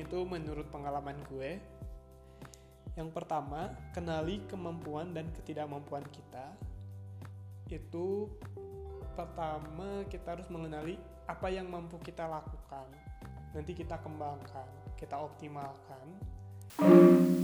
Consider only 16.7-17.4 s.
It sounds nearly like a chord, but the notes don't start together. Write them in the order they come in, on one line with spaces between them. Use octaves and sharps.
D4 F#3 F3 F4 C4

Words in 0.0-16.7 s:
tuh menurut pengalaman gue yang pertama, kenali kemampuan dan ketidakmampuan kita. Itu pertama kita harus mengenali apa yang mampu kita lakukan. Nanti kita kembangkan, kita optimalkan.